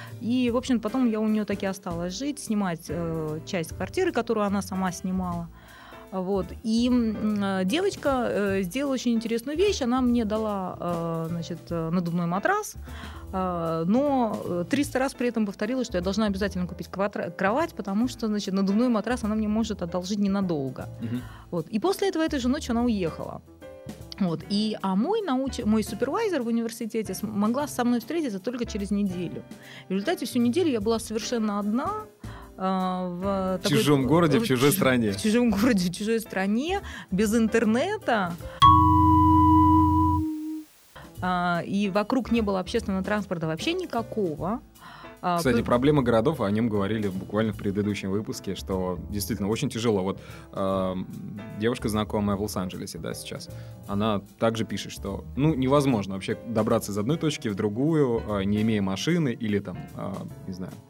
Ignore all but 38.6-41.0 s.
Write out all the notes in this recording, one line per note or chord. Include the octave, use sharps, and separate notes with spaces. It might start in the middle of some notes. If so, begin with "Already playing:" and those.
F2 A2 C#3 D#4 B5 C#6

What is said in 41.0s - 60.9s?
а, и вокруг не было общественного транспорта вообще никакого. А, Кстати, проблема городов, о нем говорили буквально в предыдущем выпуске, что действительно очень тяжело. Вот э, девушка знакомая в Лос-Анджелесе, да, сейчас, она также пишет, что ну невозможно вообще добраться из одной точки в другую, э, не имея машины или там, э, не знаю,